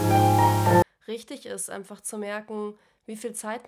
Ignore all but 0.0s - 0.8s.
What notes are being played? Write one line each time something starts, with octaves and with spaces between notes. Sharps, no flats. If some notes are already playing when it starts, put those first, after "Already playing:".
Already playing: G#2 F3 G#5
G5
A#5
F3 A5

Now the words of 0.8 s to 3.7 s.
richtig ist, einfach zu merken, wie viel Zeit